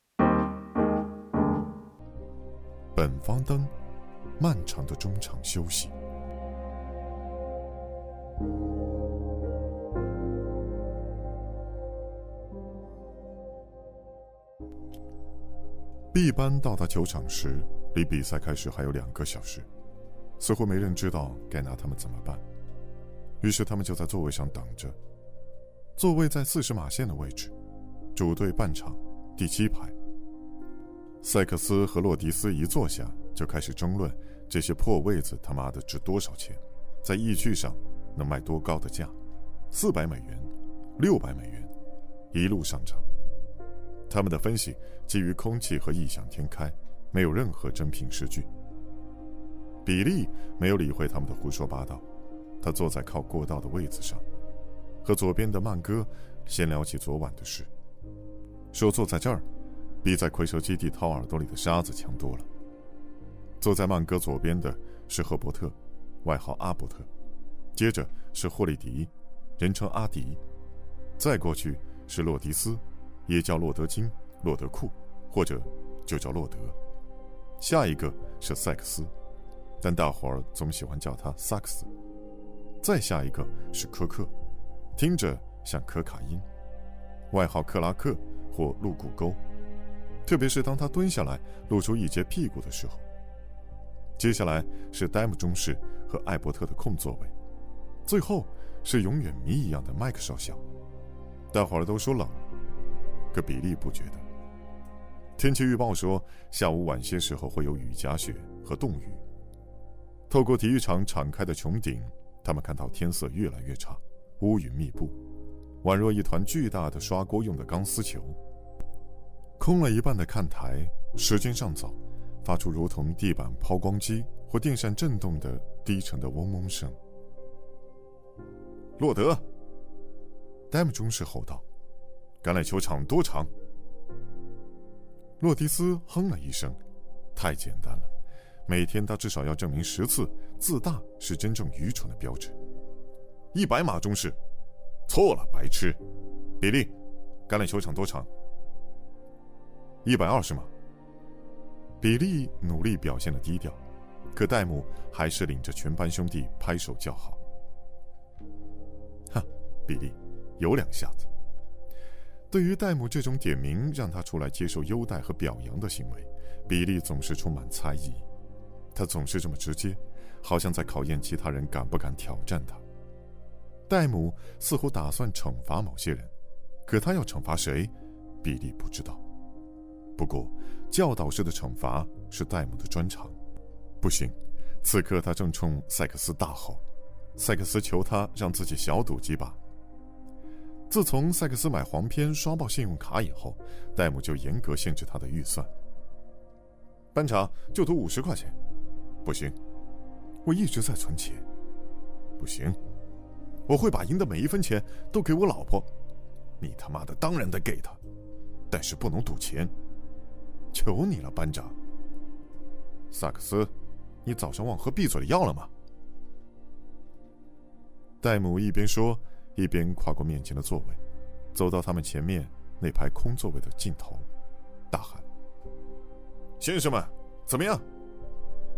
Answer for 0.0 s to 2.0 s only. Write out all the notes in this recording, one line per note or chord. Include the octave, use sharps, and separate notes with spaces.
D#2 D#3 G3 C4
D#2 D#3 G#3
F1 D#2 D3 G#3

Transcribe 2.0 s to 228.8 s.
本方灯，漫长的中场休息。B 班到达球场时，离比赛开始还有两个小时，似乎没人知道该拿他们怎么办，于是他们就在座位上等着。座位在四十码线的位置，主队半场第七排。塞克斯和洛迪斯一坐下就开始争论这些破位子他妈的值多少钱，在易趣上能卖多高的价，四百美元，六百美元，一路上涨。他们的分析基于空气和异想天开，没有任何真凭实据。比利没有理会他们的胡说八道，他坐在靠过道的位子上，和左边的曼哥闲聊起昨晚的事，说坐在这儿，比在魁蛇基地掏耳朵里的沙子强多了。坐在曼哥左边的是赫伯特，外号阿伯特，接着是霍利迪，人称阿迪，再过去是洛迪斯。也叫洛德金、洛德库，或者就叫洛德。下一个是塞克斯，但大伙儿总喜欢叫他萨克斯。再下一个是科克，听着像可卡因，外号克拉克或露骨沟，特别是当他蹲下来露出一截屁股的时候。接下来是戴姆中士和艾伯特的空座位，最后是永远谜一样的麦克少校。大伙儿都说冷。可比利不觉得。天气预报说，下午晚些时候会有雨夹雪和冻雨。透过体育场敞开的穹顶，他们看到天色越来越差，乌云密布，宛若一团巨大的刷锅用的钢丝球。空了一半的看台，时间尚早，发出如同地板抛光机或电扇震动的低沉的嗡嗡声。洛德，戴姆中士吼道。橄榄球场多长？洛迪斯哼了一声。太简单了，每天他至少要证明十次自大是真正愚蠢的标志。一百码中士，错了，白痴。比利，橄榄球场多长？一百二十码。比利努力表现的低调，可戴姆还是领着全班兄弟拍手叫好。哈，比利，有两下子。对于戴姆这种点名让他出来接受优待和表扬的行为，比利总是充满猜疑。他总是这么直接，好像在考验其他人敢不敢挑战他。戴姆似乎打算惩罚某些人，可他要惩罚谁，比利不知道。不过，教导式的惩罚是戴姆的专长。不行，此刻他正冲塞克斯大吼，塞克斯求他让自己小赌几把。自从塞克斯买黄片刷爆信用卡以后，戴姆就严格限制他的预算。班长就赌五十块钱，不行，我一直在存钱，不行，我会把赢的每一分钱都给我老婆。你他妈的当然得给他，但是不能赌钱。求你了，班长。萨克斯，你早上忘喝闭嘴药了吗？戴姆一边说。一边跨过面前的座位，走到他们前面那排空座位的尽头，大喊：“先生们，怎么样